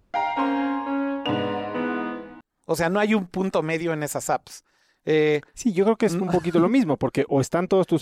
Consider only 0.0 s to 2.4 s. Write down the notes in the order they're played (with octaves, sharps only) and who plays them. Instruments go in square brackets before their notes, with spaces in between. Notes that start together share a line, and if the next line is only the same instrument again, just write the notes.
[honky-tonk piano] F5 G5 A#5
[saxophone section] A#3 C4 C#4 [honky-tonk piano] A#5 C6
[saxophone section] C#4
[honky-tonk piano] G#2 F7 [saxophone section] B3 D4
[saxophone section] E3 B3